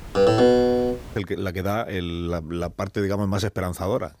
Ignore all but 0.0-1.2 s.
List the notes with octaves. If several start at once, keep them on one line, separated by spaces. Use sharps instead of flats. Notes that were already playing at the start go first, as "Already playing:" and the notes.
G2
A2
B2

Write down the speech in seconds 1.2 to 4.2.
el que, la que da la, parte, digamos, más esperanzadora,